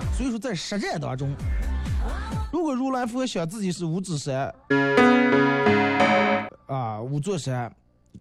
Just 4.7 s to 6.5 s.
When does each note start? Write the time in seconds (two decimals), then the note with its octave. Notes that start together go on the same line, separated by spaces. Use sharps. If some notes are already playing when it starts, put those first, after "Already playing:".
Already playing: C#3
4.97 B3
5.32 C#3
5.66 G#2
6.00 A1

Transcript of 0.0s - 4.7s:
所以说在实战当中，如果如来佛想自己是五指山